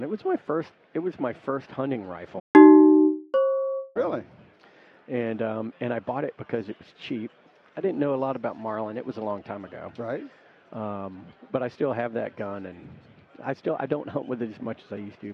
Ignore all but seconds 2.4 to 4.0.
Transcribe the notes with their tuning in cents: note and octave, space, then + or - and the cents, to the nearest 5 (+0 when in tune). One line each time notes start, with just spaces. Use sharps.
D#4 -15 G4 -45
C5 +40 C#6 +35